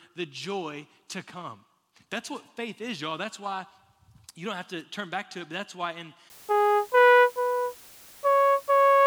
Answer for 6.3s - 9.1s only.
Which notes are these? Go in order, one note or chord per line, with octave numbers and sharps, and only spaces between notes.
G#4
B4
B4
C#5
C#5